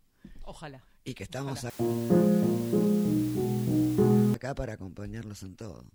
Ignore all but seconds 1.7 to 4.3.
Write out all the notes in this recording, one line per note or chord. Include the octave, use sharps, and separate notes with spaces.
A#2
F3 G#3
A#2
F3 G#3
B1
B2 G#3
B1
B2 G#3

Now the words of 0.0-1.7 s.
Ojalá. Y que estamos Ojalá.